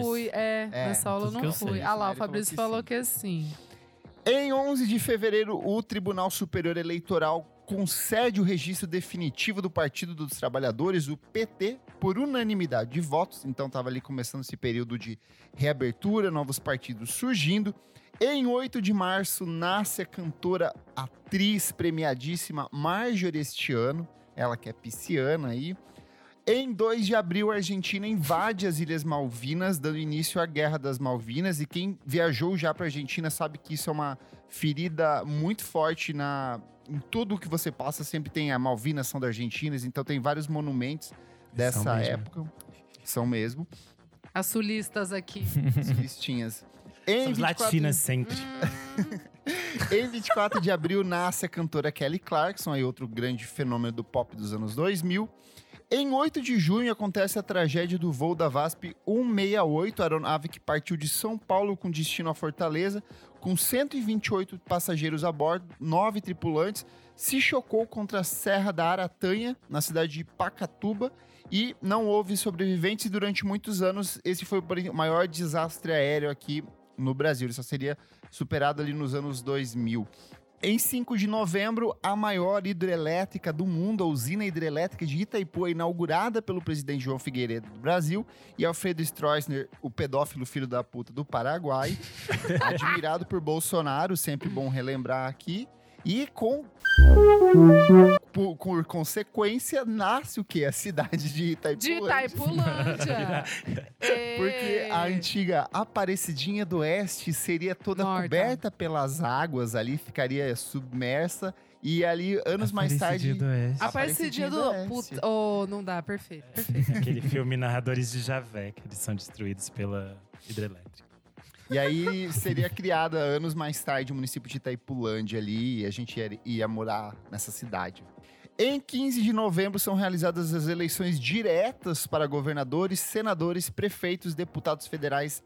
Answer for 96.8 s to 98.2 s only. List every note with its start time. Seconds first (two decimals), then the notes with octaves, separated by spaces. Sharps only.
96.85 G6
96.98 C2
97.16 G#4
97.41 F#4
97.54 E3
97.69 D5
97.89 F#3
98.02 D5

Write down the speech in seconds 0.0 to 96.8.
fui. É, É, nessa aula eu não eu sei. fui. Ah lá, o Ele falou Fabrício que falou sim. que é sim. Em 11 de fevereiro, o Tribunal Superior Eleitoral concede o registro definitivo do Partido dos Trabalhadores, o PT, por unanimidade de votos. Então estava ali começando esse período de reabertura, novos partidos surgindo. Em 8 de março, nasce a cantora, atriz premiadíssima Marjorie este ano, ela que é pisciana aí. Em 2 de abril, a Argentina invade as Ilhas Malvinas, dando início à Guerra das Malvinas. E quem viajou já para a Argentina sabe que isso é uma ferida muito forte na em tudo o que você passa. Sempre tem a Malvinas são da Argentina, então tem vários monumentos dessa mesmo. época. São mesmo. As sulistas aqui. As listinhas. Em Somos 24 latinas sempre. Em 24 de abril nasce a cantora Kelly Clarkson, aí outro grande fenômeno do pop dos anos 2000. Em 8 de junho acontece a tragédia do voo da VASP 168, aeronave que partiu de São Paulo com destino à Fortaleza, com 128 passageiros a bordo, 9 tripulantes, se chocou contra a Serra da Aratanha, na cidade de Pacatuba, e não houve sobreviventes durante muitos anos esse foi o maior desastre aéreo aqui no Brasil. Ele só seria superado ali nos anos 2000. Em 5 de novembro, a maior hidrelétrica do mundo, a usina hidrelétrica de Itaipu, é inaugurada pelo presidente João Figueiredo do Brasil e Alfredo Stroessner, o pedófilo filho da puta do Paraguai, admirado por Bolsonaro, sempre bom relembrar aqui, e com